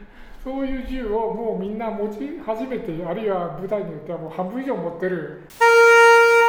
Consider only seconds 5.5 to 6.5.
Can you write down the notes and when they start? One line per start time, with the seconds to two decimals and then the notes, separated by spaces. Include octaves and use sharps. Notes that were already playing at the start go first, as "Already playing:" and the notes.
5.61 A#4 A#5